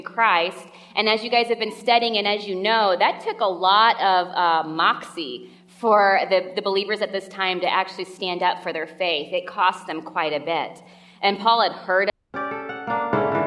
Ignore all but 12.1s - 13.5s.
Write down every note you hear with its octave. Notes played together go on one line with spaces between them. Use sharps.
C#4 G4 D5
A4
F#5
A#3 D4
G#2 D3 C#4 E4
D3 E3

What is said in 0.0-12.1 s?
Christ. And as you guys have been studying, and as you know, that took a lot of uh, moxie for the, the believers at this time to actually stand up for their faith. It cost them quite a bit. And Paul had heard